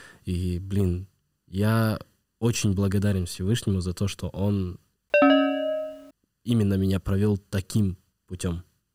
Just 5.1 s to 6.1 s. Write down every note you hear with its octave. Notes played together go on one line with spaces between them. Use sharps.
D5
C#4
D#5